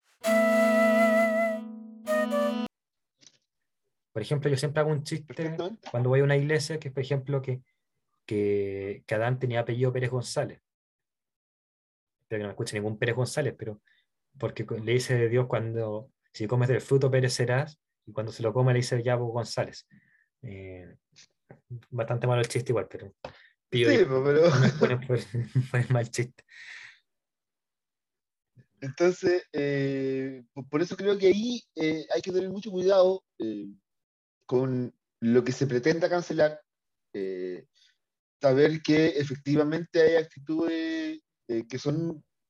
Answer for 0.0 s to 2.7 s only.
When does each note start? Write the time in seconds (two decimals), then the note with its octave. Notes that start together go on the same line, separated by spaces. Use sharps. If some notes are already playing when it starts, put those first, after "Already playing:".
0.24 A3 B3 E5
2.08 A3 B3 D#5
2.31 D5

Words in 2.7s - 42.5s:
Por ejemplo, yo siempre hago un chiste cuando voy a una iglesia, que es, por ejemplo, que, que, que Adán tenía apellido Pérez González espero que no me escuche ningún Pérez González, pero porque le dice de Dios cuando, si comes del fruto perecerás, y cuando se lo come le dice Yabo González. Eh, bastante malo el chiste igual, pero... Pido sí, pero... fue, mal chiste. Entonces, eh, por eso creo que ahí eh, hay que tener mucho cuidado con lo que se pretenda cancelar, saber que efectivamente hay actitudes eh, que son